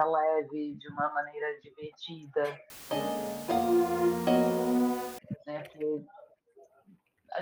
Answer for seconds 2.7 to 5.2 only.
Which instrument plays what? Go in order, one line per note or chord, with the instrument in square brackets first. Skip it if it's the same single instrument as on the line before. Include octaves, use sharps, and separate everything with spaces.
[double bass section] D3 G#3 A#3 [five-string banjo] C#4 D4 D#5
[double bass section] F2 A#3 [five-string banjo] B3 F5 F#5 [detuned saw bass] F4
[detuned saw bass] B3 [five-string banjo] F#4 C#5 D#5